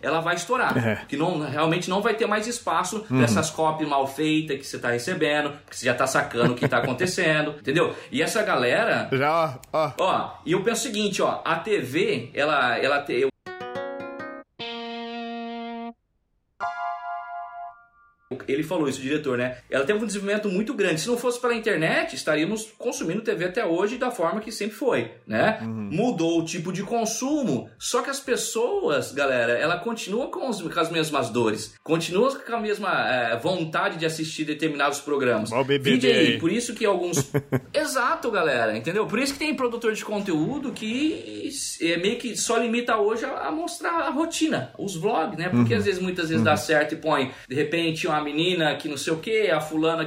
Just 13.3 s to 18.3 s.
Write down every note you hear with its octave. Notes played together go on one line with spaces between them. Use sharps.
F#4
B3
C#4
F4
D#4
A#3
F5 G#5 B5 C6 D6 F6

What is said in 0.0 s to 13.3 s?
Ela vai estourar. É. Que não, realmente não vai ter mais espaço uhum. dessas copies mal feitas que você está recebendo, porque você já está sacando o que está acontecendo, entendeu? E essa galera. Já, ó. Ó, e eu penso o seguinte, ó, a TV, ela, ela te,